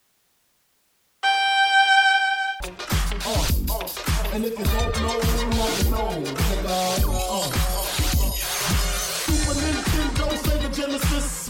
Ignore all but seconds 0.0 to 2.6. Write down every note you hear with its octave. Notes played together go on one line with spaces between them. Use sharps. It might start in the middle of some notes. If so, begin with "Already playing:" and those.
G5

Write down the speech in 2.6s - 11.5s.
And if you don't know, now you know, nigga. Uh. Super Nintendo, Sega Genesis.